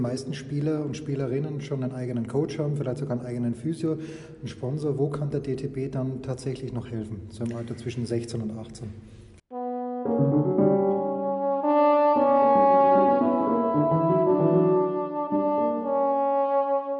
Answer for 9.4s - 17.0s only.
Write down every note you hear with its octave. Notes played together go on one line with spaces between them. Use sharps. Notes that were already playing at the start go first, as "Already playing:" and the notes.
B3
A#3 C#4
C#3
D3
F#3
G3
D4
B3 C#4
B3
A#3
G3
F#3
F#3
G3
B3
B3 E4
B3
A#3
D3
E3
F#3
F#3 D4
E3
F#3
G3 D4
A#3
C#4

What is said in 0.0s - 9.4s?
meisten Spieler und Spielerinnen schon einen eigenen Coach haben, vielleicht sogar einen eigenen Physio, einen Sponsor? Wo kann der DTB dann tatsächlich noch helfen, so im Alter zwischen 16 und 18?